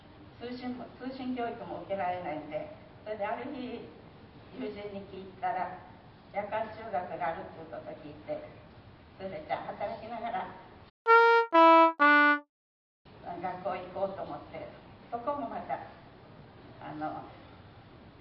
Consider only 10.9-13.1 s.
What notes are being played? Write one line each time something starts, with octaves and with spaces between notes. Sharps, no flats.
A#4
E4
D4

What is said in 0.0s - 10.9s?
通信も通信教育も受けられないんでそれである日友人に聞いたら夜間中学があるっていうことを聞いてそれでじゃあ働きながら